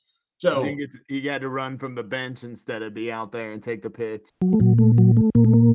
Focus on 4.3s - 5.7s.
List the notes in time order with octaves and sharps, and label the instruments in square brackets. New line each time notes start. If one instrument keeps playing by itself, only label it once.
[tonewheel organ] F#3
A3
A#2 F#3
A3
F#3
A3
A#2 A#3
A3
A#3